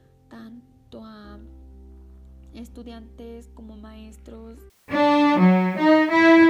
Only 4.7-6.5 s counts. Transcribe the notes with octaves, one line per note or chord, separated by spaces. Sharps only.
D4
F#3
D#4
E4